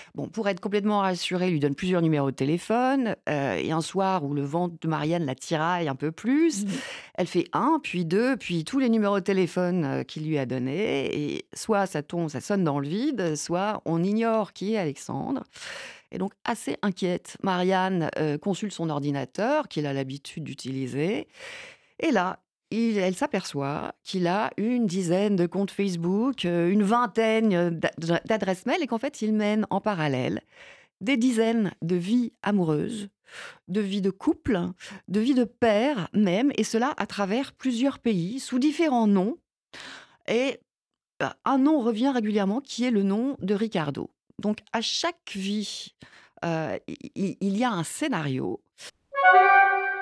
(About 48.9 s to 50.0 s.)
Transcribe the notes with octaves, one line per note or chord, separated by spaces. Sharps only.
C#5
F#5
G4
G5